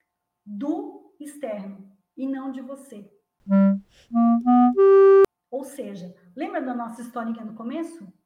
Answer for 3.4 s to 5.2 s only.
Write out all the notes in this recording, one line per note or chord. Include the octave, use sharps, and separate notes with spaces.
G3
A#3
B3
G4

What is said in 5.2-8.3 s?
Ou seja, lembra da nossa história no começo?